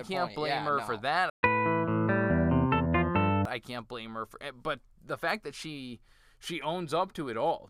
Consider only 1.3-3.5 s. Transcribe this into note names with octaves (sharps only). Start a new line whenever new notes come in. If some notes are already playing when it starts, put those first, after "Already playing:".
A2 B4
E3
A2
G3
E2
C3
E2 A4
F3 F4
G2 A4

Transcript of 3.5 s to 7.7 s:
I can't blame her for, eh, but the fact that she she owns up to it all.